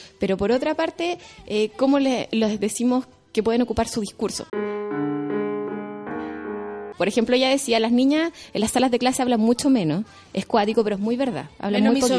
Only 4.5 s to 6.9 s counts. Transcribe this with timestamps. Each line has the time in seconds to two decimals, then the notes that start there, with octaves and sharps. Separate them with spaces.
4.53 G#3
4.91 D3
5.30 G#3
5.68 G#3
6.07 D#2
6.45 G#3